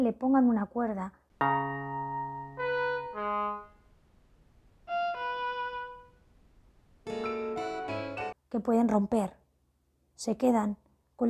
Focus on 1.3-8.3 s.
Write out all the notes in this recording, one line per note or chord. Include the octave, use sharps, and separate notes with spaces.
C#3 A#5
B4
G#3
F5
B4
F#2 A#2 G#3 A#3 A4
E6 D7
C#3 F#3 G3 E4 F#5
G#2 C#4 E4 D#7
G#3 F4 A4 D5 F#5 E7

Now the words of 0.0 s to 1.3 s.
le pongan una cuerda